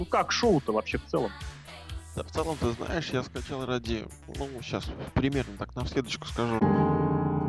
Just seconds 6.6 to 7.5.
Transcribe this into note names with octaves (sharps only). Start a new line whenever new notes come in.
F1 D#2 D3 G#3 G#5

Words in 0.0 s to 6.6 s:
Ну как шоу-то вообще в целом? Да, в целом, ты знаешь, я скачал ради, ну, сейчас примерно так на следующку скажу,